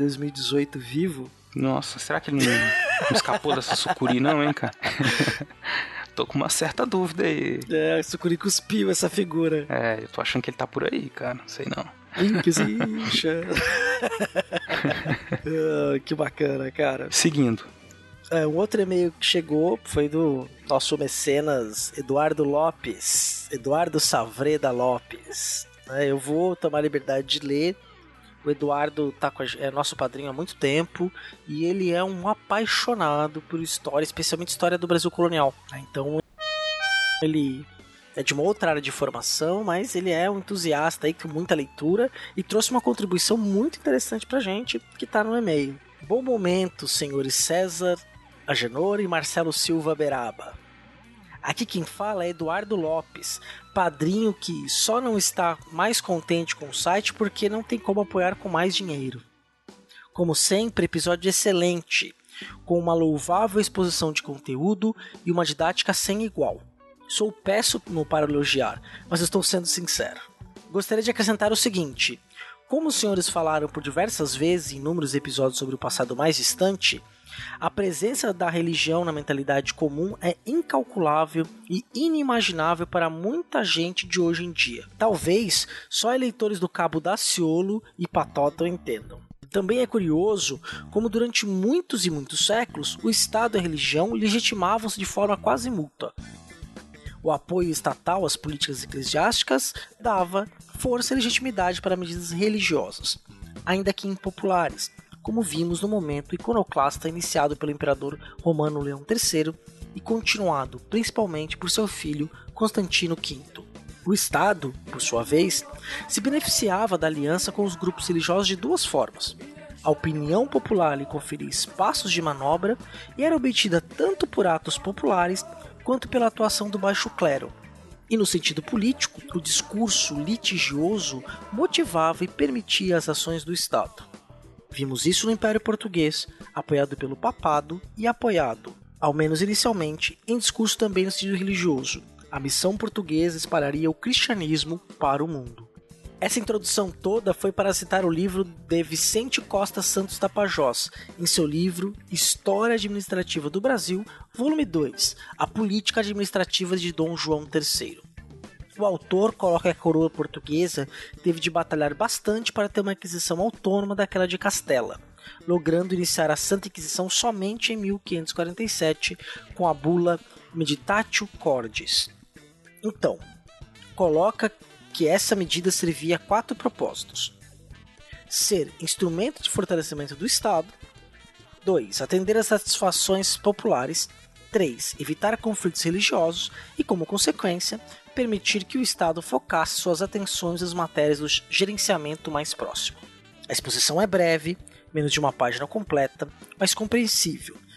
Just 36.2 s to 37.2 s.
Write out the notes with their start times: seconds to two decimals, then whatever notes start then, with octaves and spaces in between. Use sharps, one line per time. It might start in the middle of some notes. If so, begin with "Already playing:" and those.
36.40 D#5
36.81 G5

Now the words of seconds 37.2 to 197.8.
ele é de uma outra área de formação, mas ele é um entusiasta aí com muita leitura e trouxe uma contribuição muito interessante pra gente que tá no e-mail. Bom momento, senhores César Agenor e Marcelo Silva Beraba. Aqui quem fala é Eduardo Lopes, padrinho que só não está mais contente com o site porque não tem como apoiar com mais dinheiro. Como sempre, episódio excelente, com uma louvável exposição de conteúdo e uma didática sem igual. Sou péssimo para elogiar, mas estou sendo sincero. Gostaria de acrescentar o seguinte: como os senhores falaram por diversas vezes em inúmeros episódios sobre o passado mais distante, a presença da religião na mentalidade comum é incalculável e inimaginável para muita gente de hoje em dia. Talvez só eleitores do Cabo Daciolo e Patota entendam. Também é curioso como durante muitos e muitos séculos o Estado e a religião legitimavam-se de forma quase mútua, o apoio estatal às políticas eclesiásticas dava força e legitimidade para medidas religiosas, ainda que impopulares, como vimos no momento iconoclasta iniciado pelo imperador romano Leão III e continuado principalmente por seu filho Constantino V. O Estado, por sua vez, se beneficiava da aliança com os grupos religiosos de duas formas. A opinião popular lhe conferia espaços de manobra e era obtida tanto por atos populares quanto pela atuação do baixo clero. E no sentido político, o discurso litigioso motivava e permitia as ações do Estado. Vimos isso no Império Português, apoiado pelo papado e apoiado, ao menos inicialmente, em discurso também no sentido religioso. A missão portuguesa espalharia o cristianismo para o mundo. Essa introdução toda foi para citar o livro de Vicente Costa Santos Tapajós, em seu livro História Administrativa do Brasil, volume 2, A Política Administrativa de Dom João III. O autor coloca que a coroa portuguesa teve de batalhar bastante para ter uma aquisição autônoma daquela de Castela, logrando iniciar a Santa Inquisição somente em 1547 com a bula Meditatio Cordis. Então, coloca que essa medida servia a quatro propósitos: ser instrumento de fortalecimento do Estado, 2. Atender às satisfações populares, 3. Evitar conflitos religiosos e, como consequência, permitir que o Estado focasse suas atenções nas matérias do gerenciamento mais próximo. A exposição é breve, menos de uma página completa, mas compreensível,